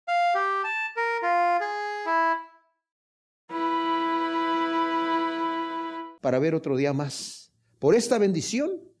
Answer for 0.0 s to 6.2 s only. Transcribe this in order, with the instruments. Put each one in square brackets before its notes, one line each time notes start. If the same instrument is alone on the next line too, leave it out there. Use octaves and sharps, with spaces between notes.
[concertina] F5
G4
A5
A#4
F4
G#4
E4
[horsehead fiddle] E4 B4